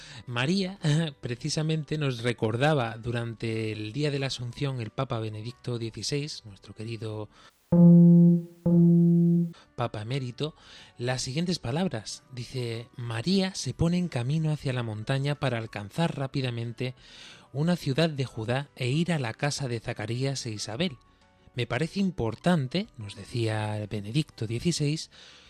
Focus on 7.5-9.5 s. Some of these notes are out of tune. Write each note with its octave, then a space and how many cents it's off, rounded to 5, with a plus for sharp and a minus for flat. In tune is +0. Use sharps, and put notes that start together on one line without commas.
F3 -30
F3 -40